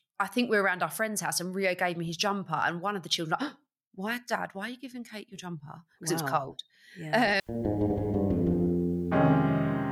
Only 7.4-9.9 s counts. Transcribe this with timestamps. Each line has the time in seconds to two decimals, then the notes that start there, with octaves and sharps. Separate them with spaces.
7.49 A#2
7.65 G#2
7.81 G#2
7.90 G2
7.97 G#2
8.14 G2
8.30 F2
8.46 F2
9.12 C3 D#3 G#3 C#4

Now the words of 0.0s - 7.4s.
I think we were around our friend's house, and Rio gave me his jumper, and one of the children, like, why, Dad, why are you giving Kate your jumper? Because wow. it was cold. Yeah.